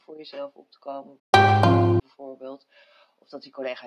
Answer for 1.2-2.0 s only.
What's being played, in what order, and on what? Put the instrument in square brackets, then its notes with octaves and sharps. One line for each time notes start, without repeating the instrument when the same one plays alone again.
[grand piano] G#2 [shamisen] G4
[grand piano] F3 C4 [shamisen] F4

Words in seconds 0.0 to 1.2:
voor jezelf op te komen,